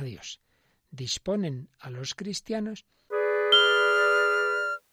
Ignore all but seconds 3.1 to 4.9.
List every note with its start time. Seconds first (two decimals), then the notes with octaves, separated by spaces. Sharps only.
3.11 G#4 B4 D5
3.52 F6 G7